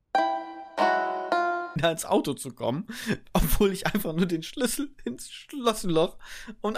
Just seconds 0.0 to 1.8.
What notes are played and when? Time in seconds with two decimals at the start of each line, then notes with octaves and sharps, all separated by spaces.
0.15 E4 G5
0.78 F#3 G#3 D4 E4 F#4
1.32 F4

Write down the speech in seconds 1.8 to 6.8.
da ins Auto zu kommen, obwohl ich einfach nur den Schlüssel ins Schlossenloch und